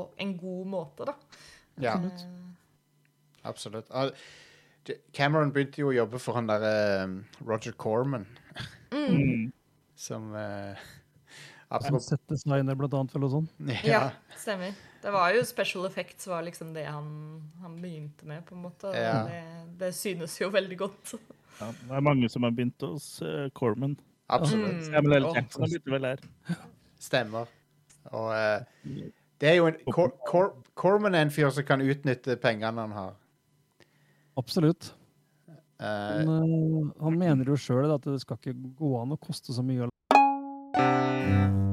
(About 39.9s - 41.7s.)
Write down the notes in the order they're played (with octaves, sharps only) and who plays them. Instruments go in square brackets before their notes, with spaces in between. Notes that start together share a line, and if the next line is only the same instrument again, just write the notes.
[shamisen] C#4 G#5
[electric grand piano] C3 D4 F#5
[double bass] G2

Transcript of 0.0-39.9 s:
en god måte, da. ja. Absolutt. Ah, Cameron begynte jo å jobbe for han derre Roger Corman, Mm. som uh, Som settes settdesigner, blant annet, eller noe sånt. Ja, ja. stemmer. Det var jo special effects var liksom det han, han begynte med, på en måte. Ja. det, det synes jo veldig godt. ja. Det er mange som har begynt hos uh, Corman. Absolutt. Samuel L. Jackson begynte vel der. Stemmer. Og uh, det er jo en Cor Cor Corman er en fyr som kan utnytte pengene han har. Absolutt. Uh, eh, han mener jo sjøl at det skal ikke gå an å koste så mye å